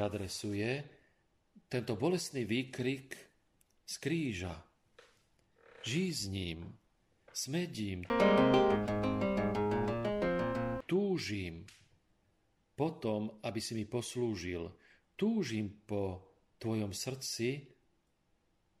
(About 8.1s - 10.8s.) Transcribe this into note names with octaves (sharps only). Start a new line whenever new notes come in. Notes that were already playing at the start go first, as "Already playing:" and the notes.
Already playing: A#3 C4
G3 G#3
C3
G4
G#2
G#2
C4
G3
G#2
G#2
A#2
A#2
G#3
F3 C4
A#2
A#2